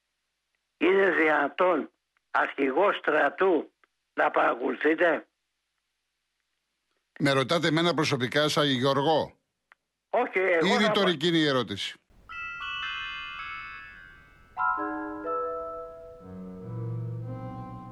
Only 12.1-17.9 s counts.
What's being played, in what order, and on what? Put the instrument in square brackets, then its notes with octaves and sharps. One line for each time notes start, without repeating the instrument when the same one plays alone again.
[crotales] E6 F6 B6 E7
C#6 D6 F#6 E7 F#7 G7
E6 G6 A6 C7 D#7
E6 G#6 C#7
[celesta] F#5 A5 B5 C6 E6 F6
D#4 G#4 D5 G#6
B4 E5 E6
[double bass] F#2
A#2 E3
B1 C4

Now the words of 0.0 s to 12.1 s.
Είναι δυνατόν αρχηγός στρατού να παρακολουθείτε; Με ρωτάτε εμένα προσωπικά, σαν Γιώργο. Όχι, εγώ Ή θα, ρητορική είναι η ερώτηση.